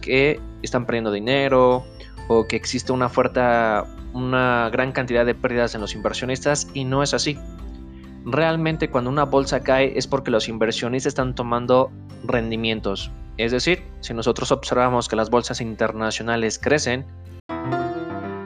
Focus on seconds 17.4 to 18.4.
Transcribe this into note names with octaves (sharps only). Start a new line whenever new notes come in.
E2 E4
C3
F4
E2
E3
G2
G3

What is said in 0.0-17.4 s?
que están perdiendo dinero o que existe una fuerte una gran cantidad de pérdidas en los inversionistas y no es así. Realmente cuando una bolsa cae es porque los inversionistas están tomando rendimientos. Es decir, si nosotros observamos que las bolsas internacionales crecen